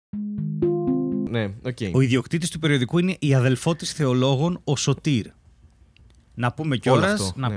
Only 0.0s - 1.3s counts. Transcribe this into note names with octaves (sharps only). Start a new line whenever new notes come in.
G#3
D#3
F4
C4
G#3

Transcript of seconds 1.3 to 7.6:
Ναι, okay. Ο ιδιοκτήτης του περιοδικού είναι η αδελφότη θεολόγων, ο Σωτήρ. Να πούμε κιόλας να ναι.